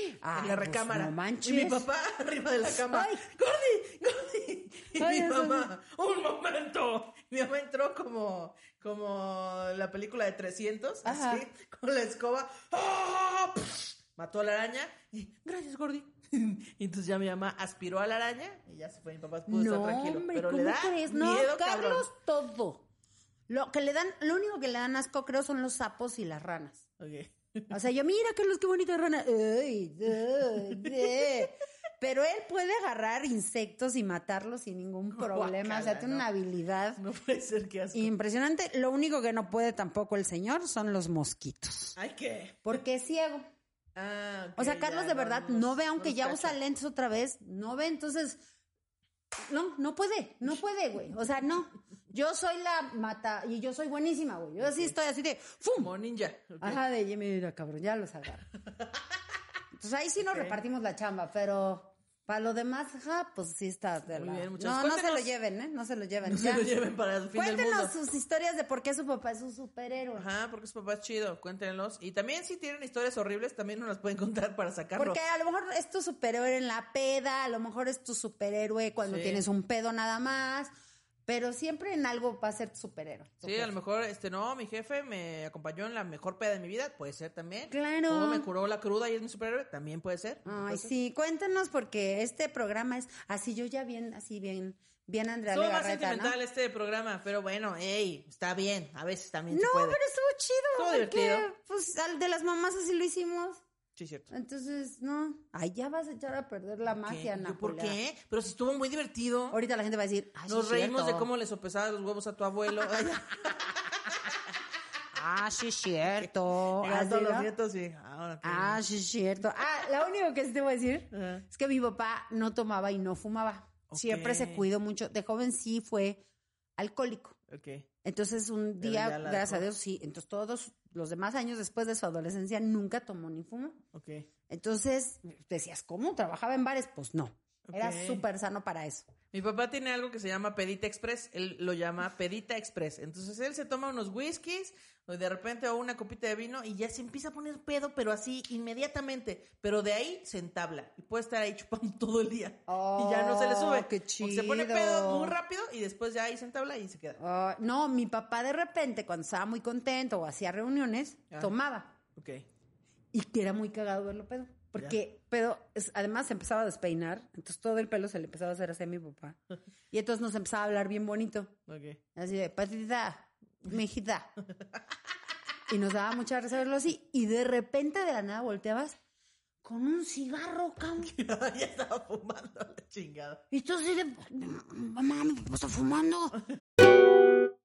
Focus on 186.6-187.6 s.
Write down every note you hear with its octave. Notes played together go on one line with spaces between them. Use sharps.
B3 F#4 G4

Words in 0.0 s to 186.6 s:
Ah, en la pues, recámara. no manches. Y mi papá arriba de la cama, Ay. ¡Gordi! ¡Gordi! Y Ay, mi mamá, ¡un momento! Mi mamá entró como, como la película de 300, Ajá. así, con la escoba. ¡Ah! Mató a la araña y gracias, Gordi. Y entonces ya mi mamá aspiró a la araña y ya se fue. Mi papá pudo No, estar tranquilo. hombre, pero ¿cómo le da crees? No, miedo, Carlos, todo. Lo que le dan, lo único que le dan asco, creo, son los sapos y las ranas. cabrón. Ok. O sea, yo, mira, Carlos, qué bonita rana. Ay, ay, ay. Pero él puede agarrar insectos y matarlos sin ningún problema. o sea, tiene no. una habilidad No puede ser que asco. impresionante. Lo único que no puede tampoco el señor son los mosquitos. Ay, ¿qué? Porque es ciego. Ah, O sea, Carlos de verdad no ve, aunque ya usa lentes otra vez, no ve, entonces, no, no puede, no puede, güey. O sea, no. Yo soy la mata, y yo soy buenísima, güey. Yo así estoy así de, ¡fum! Como ninja. Ajá, de mira, cabrón, ya los agarro. Entonces ahí sí nos repartimos la chamba, pero para lo demás, ajá, pues sí está de Muy la- bien, muchachos. No, no se lo lleven, ¿eh? No se lo lleven. No se ya. lo lleven para el fin del Cuéntenos mundo. sus historias de por qué su papá es un superhéroe. Ajá, porque su papá es chido, cuéntenlos. Y también si tienen historias horribles, también nos las pueden contar para sacarlo. Porque a lo mejor es tu superhéroe en la peda, a lo mejor es tu superhéroe cuando Sí. tienes un pedo nada más, pero siempre en algo va a ser tu superhéroe. tu Sí, jefe. a lo mejor, este, no, mi jefe me acompañó en la mejor peda de mi vida, puede ser también. Claro. O me curó la cruda y es mi superhéroe, también puede ser. Ay, sí, cuéntenos porque este programa es así, yo ya bien, así bien, bien Andrea Estuvo más Legarreta, ¿no? sentimental este programa, pero bueno, hey, está bien, a veces también No, se puede. pero estuvo chido. Estuvo divertido. Pues al de las mamás así lo hicimos. Sí, cierto. Entonces, no. Ay, ya vas a echar a perder la magia. Ana ¿Por qué? Pero si estuvo muy divertido. Ahorita la gente va a decir, ay, sí Nos reímos cierto. de cómo le sopesaba los huevos a tu abuelo. Ah, sí es cierto. a Así, todos los ¿no? nietos, sí. Ahora que- Ah, sí es cierto. Ah, lo único que sí te voy a decir es que mi papá no tomaba y no fumaba. Siempre se cuidó mucho. De joven sí fue alcohólico. Ok. Entonces un día, gracias a. Dios, sí. Entonces todos los demás años después de su adolescencia nunca tomó ni fumó. Ok. Entonces decías, ¿cómo? ¿Trabajaba en bares? Pues no. Era súper sano para eso. Mi papá tiene algo que se llama Pedita Express. Él lo llama Pedita Express. Entonces él se toma unos whiskies, o de repente o una copita de vino y ya se empieza a poner pedo, pero así inmediatamente. Pero de ahí se entabla y puede estar ahí chupando todo el día. y ya no se le sube. Oh, qué Porque se pone chido. pedo muy rápido y después ya ahí se entabla y se queda. No, mi papá de repente, cuando estaba muy contento o hacía reuniones, tomaba. Ok. Y que era muy cagado verlo pedo. Porque pedo, es- además se empezaba a despeinar, entonces todo el pelo se le empezaba a hacer así a mi papá. Y entonces nos empezaba a hablar bien bonito. Ok. Así de, patita, mijita. Y nos daba mucha risa verlo así. Y de repente de la nada volteabas con un cigarro, cabrón. ya estaba fumando la chingada. Y tú así de, mamá, mi papá está fumando.